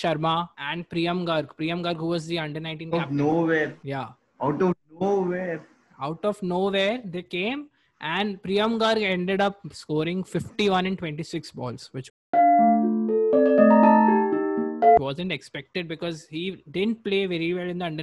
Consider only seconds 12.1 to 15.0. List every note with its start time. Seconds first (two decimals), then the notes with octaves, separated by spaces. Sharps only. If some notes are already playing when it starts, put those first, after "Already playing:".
12.33 D4 F5
12.59 A3
12.83 F4
13.09 A4
13.33 C4 D5
13.46 D5
13.58 A3 D#5
13.71 A#5
13.83 D#4 A5
14.08 G4
14.33 D#4
14.57 A#3
14.82 A4 F5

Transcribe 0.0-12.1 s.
Sharma and Priyam Garg. Priyam Garg, who was the under 19 Out of captain. nowhere. Yeah Out of nowhere. out of nowhere they came and Priyam Garg ended up scoring 51 in 26 balls which